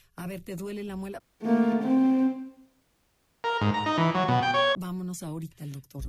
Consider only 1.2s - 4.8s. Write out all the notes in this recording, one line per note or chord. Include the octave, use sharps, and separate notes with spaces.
A3 A#3
C4
A#4
G#2
A#5
D#4
E3
F#3
B2
G5
C#5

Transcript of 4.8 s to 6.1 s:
Vámonos ahorita al doctor.